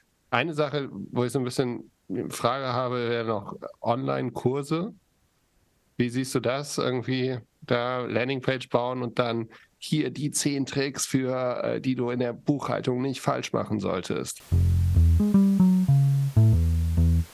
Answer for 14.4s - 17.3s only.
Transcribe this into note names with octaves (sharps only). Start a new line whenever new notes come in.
F1
E2
G#3
G3
F#3
C#3
A2
E2
E2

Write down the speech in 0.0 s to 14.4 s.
Eine Sache, wo ich so ein bisschen Frage habe, wäre noch Online-Kurse. Wie siehst du das? Irgendwie da Landingpage bauen und dann hier die zehn Tricks für, äh, die du in der Buchhaltung nicht falsch machen solltest.